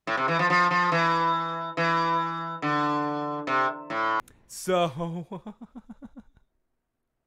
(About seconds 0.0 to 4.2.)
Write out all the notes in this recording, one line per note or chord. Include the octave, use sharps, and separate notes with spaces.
A2
C3
E3
F3
F3
F3
E3
E3
D3
C3
A2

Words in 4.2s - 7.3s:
So